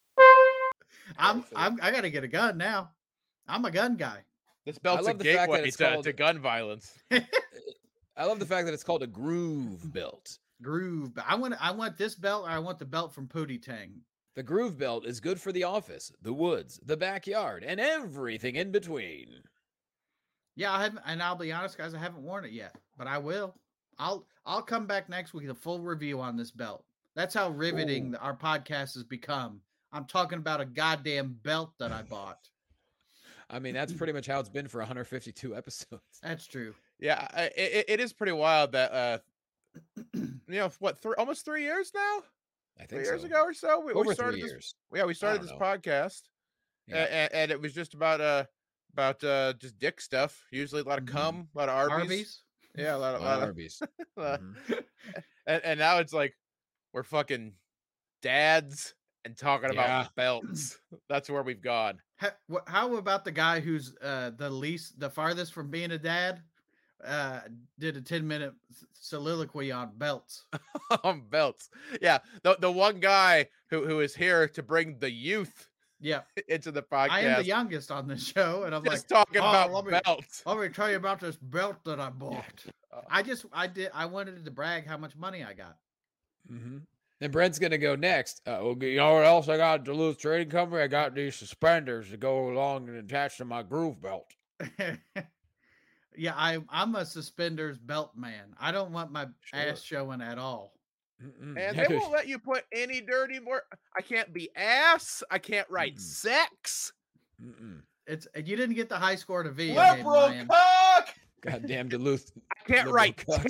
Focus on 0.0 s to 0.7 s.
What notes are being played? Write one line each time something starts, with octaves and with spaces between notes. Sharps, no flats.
C5